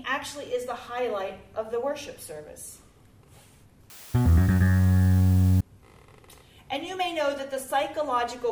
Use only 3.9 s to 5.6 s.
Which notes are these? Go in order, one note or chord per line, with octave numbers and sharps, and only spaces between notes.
B2
E2
F#2
F#2
F#2